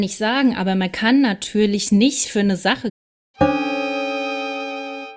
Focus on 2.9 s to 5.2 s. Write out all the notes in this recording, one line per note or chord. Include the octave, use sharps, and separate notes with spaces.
C#4 D4 A4 C5 G5 D6 D#6